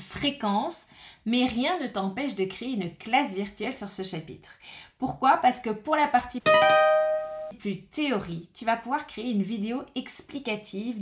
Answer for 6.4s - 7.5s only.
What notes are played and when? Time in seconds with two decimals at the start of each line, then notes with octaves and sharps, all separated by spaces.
6.46 D#5
6.54 B5
6.62 G5
6.69 D#5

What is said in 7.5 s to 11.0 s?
plus théorie, tu vas pouvoir créer une vidéo explicative